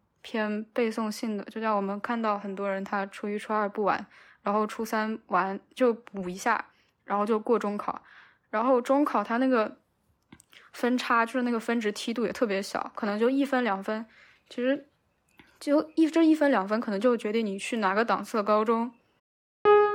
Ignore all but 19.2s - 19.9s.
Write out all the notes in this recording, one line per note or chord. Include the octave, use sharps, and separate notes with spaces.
G#4